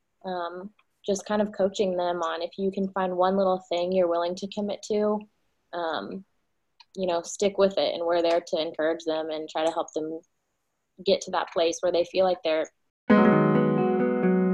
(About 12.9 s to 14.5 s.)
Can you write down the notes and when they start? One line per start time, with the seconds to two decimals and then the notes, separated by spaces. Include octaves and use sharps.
13.10 G#3 B3
13.17 F#3
13.25 G#3
13.32 D#3
13.55 B3
13.78 F#4
14.00 B3
14.23 F#3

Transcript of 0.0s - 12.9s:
um, just kind of coaching them on if you can find one little thing you're willing to commit to um, you know stick with it and we're there to encourage them and try to help them get to that place where they feel like they're